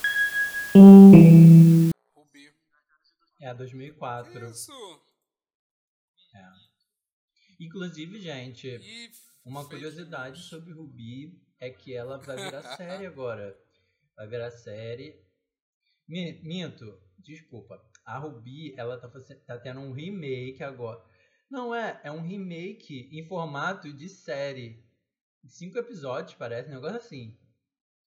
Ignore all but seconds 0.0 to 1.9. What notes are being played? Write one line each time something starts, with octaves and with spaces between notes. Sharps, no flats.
G#6
G3
E3